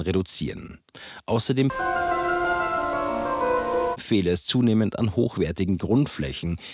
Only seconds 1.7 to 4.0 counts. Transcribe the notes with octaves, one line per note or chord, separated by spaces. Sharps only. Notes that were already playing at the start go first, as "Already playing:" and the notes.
Already playing: C5
F4 F#5
F5
F4 E5 F5
F5
F3 F5
E5
D4
C#5
A#3
C5
F4 B4
A#4
F4 B4